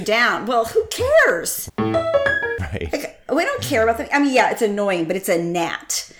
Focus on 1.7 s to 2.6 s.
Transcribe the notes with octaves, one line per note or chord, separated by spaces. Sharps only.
A2
E5
C#5
G#6
A#4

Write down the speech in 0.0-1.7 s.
down. Well, who cares?